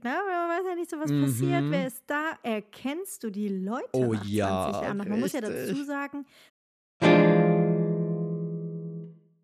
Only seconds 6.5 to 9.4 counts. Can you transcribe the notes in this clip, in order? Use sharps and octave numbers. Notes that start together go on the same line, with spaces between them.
E3 F3 G#3 D4 F4